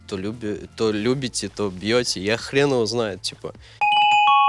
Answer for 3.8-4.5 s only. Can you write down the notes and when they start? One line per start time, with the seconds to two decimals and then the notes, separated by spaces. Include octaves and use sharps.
3.81 G#5 D#7
3.92 F#7
3.97 G#5
4.02 E7
4.11 G#5 D#7
4.27 C#6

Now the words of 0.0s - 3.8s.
То, люби, то любите, то бьете. Я хрен его знает, типа.